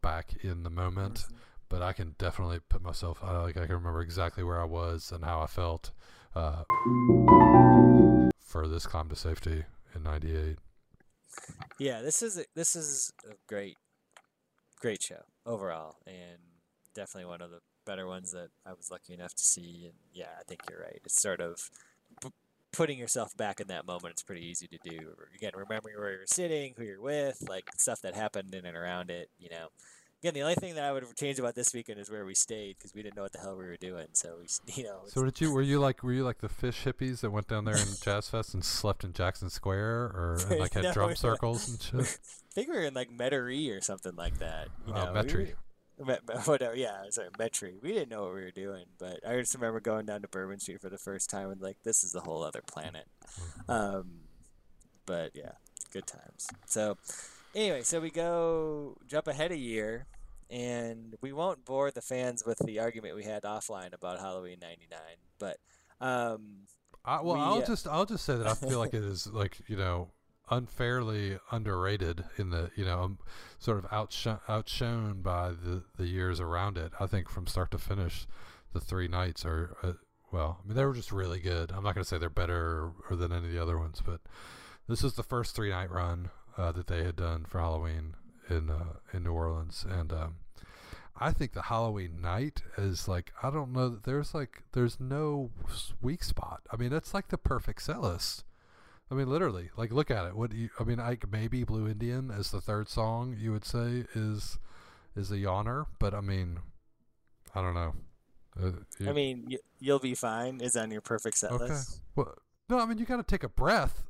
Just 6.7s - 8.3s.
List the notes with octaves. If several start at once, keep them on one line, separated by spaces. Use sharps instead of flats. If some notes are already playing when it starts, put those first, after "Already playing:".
Already playing: C6
B2
B1
B1 B5
A5
B2 G5
B1
B1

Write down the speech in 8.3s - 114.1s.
for this climb to safety in '98. Yeah, this is a, this is a great, great show overall, and definitely one of the better ones that I was lucky enough to see. And yeah, I think you're right. It's sort of p- putting yourself back in that moment. It's pretty easy to do. Again, remembering where you're sitting, who you're with, like stuff that happened in and around it. You know. Again, the only thing that I would change about this weekend is where we stayed because we didn't know what the hell we were doing. So we, you know, So did you? Were you like? Were you like the Phish hippies that went down there in Jazz Fest and slept in Jackson Square, or and, like had No, drum circles and shit? I think we were in like Metairie or something like that. You Oh, know, Metairie. We, Met, Met- whatever. Yeah, sorry, Metairie. We didn't know what we were doing, but I just remember going down to Bourbon Street for the first time and like, this is a whole other planet. Um, but yeah, good times. So anyway, so we go jump ahead a year, and we won't bore the fans with the argument we had offline about Halloween '99, but. Um, I, well, We, I'll uh, just I'll just say that I feel like it is like you know unfairly underrated in the you know um, sort of outshone, outshone by the the years around it. I think from start to finish, the three nights are uh, well. I mean, they were just really good. I'm not going to say they're better or, or than any of the other ones, but this is the first three night run uh, that they had done for Halloween in uh, in New Orleans, and um, I think the Halloween night is like I don't know that there's like there's no weak spot. I mean, that's like the perfect set list. I mean, literally, like look at it. What do you? I mean, I maybe Blue Indian as the third song you would say is is a yawner, but I mean, I don't know. Uh, you- I mean, you'll be fine is on your perfect set Okay. list. Well, no, I mean you got to take a breath.